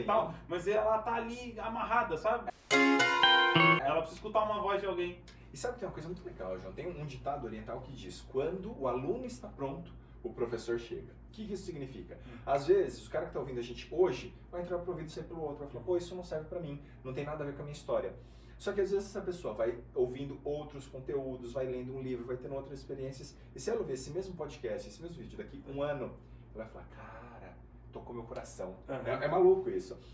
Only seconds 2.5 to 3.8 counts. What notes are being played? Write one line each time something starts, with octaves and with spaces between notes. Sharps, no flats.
C#4 F4 G#4
F4 A#4 B4
G5
E3 C#5